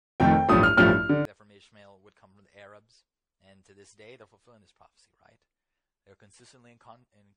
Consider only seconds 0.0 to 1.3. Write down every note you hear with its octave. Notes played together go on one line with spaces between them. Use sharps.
F1 F2 D#3 A3 G5
A1 G2 F3 A3 D#6
F6
A1 G2 F3 A3 F6
D3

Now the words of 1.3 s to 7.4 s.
that from Ishmael would come from the Arabs, and to this day they're fulfilling this prophecy, right? They're consistently in, con- in